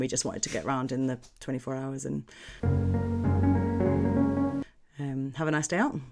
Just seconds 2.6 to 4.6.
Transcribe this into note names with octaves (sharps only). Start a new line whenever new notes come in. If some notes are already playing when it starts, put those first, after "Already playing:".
F#1 F#2 C#3 A#3
A#3
F#1 F#2 C#3 G#3
C#4
A#3
F#3
F#1 F#2 C#3 G#3
A#3
C#4
C#4